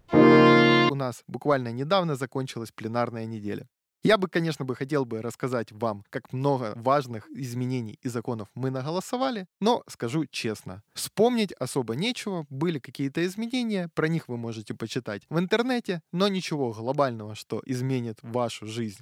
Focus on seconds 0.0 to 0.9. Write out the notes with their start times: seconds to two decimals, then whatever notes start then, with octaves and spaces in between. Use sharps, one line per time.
0.13 C#3 F3 A#3 D#4 F4 G4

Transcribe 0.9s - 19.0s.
у нас буквально недавно закончилась пленарная неделя. Я бы, конечно, бы хотел бы рассказать вам, как много важных изменений и законов мы наголосовали, но скажу честно, вспомнить особо нечего, были какие-то изменения, про них вы можете почитать в интернете, но ничего глобального, что изменит вашу жизнь